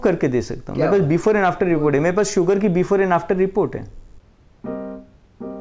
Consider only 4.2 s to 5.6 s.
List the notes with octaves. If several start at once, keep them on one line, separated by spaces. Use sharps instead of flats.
G3 C4 G4 A#4 D#5
G3 C4 G4 A#4 D#5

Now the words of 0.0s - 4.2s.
करके दे सकता हूँ। मेरे पास बिफोर एंड आफ्टर रिपोर्ट है। मेरे पास शुगर की बिफोर एंड आफ्टर रिपोर्ट है।